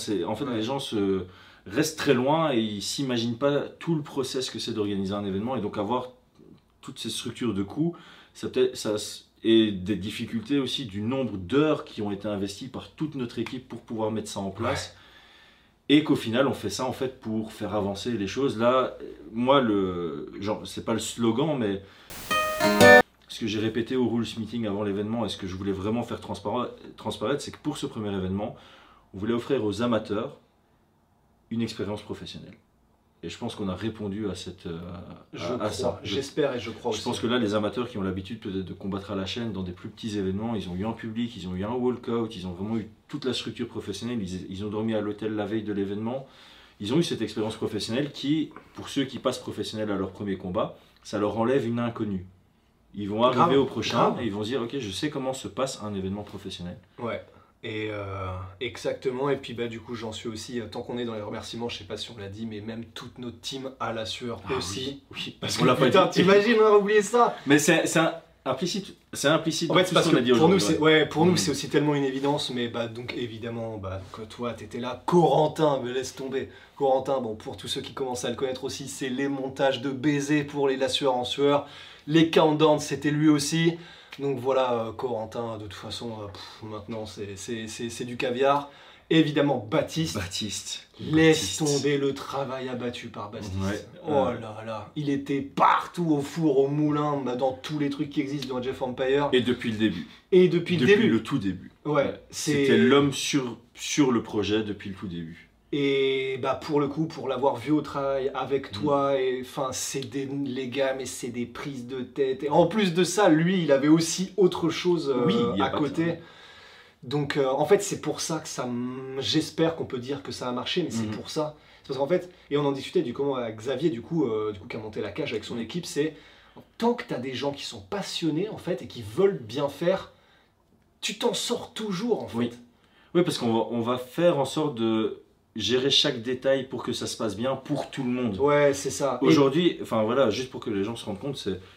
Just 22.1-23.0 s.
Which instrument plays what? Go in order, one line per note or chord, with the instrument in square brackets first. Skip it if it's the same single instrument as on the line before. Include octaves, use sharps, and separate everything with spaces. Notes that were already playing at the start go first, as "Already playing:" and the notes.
[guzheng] D#5
G#3 D#4 F4
[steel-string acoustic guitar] B3 [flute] D5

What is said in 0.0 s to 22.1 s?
C'est En fait, Ouais. les gens se restent très loin et ils s'imaginent pas tout le process que c'est d'organiser un événement et donc avoir toutes ces structures de coûts, ça peut ça et des difficultés aussi du nombre d'heures qui ont été investies par toute notre équipe pour pouvoir mettre ça en place. Et qu'au final, on fait ça en fait pour faire avancer les choses. Là, moi, le genre, c'est pas le slogan, mais